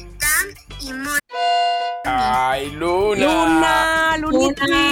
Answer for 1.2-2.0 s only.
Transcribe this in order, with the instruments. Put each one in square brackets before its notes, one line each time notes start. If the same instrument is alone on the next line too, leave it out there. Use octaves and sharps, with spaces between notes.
[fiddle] B4 F5